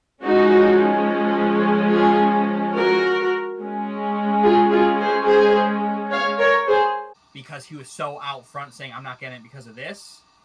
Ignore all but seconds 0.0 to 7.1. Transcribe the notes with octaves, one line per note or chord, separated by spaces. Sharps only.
F3 G#3 C#4 D#4 F#4
F4 G#4
F#4 A#4
G#3 C#4
F4 G#4
F4 G#4
G#4 C5
G#4 C5
C#5 F5
A#4 C#5
G#4 C5